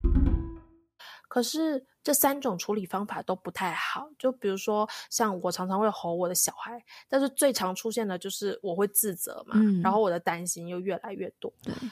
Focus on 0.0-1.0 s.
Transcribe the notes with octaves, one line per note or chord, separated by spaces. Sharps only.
F4
C#4
E4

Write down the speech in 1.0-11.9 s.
可是这三种处理方法都不太好，就比如说像我常常会吼我的小孩，但是最常出现的就是我会自责嘛，嗯、然后我的担心又越来越多。对，